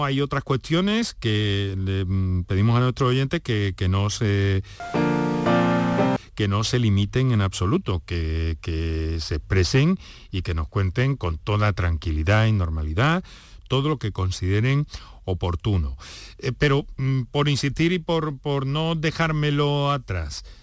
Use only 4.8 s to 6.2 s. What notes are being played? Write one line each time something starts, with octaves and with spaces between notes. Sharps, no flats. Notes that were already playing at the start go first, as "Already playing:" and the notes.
Already playing: F5
D3 F3 A#3
A#2 F3 C4 D5 F5
C3 G3 C4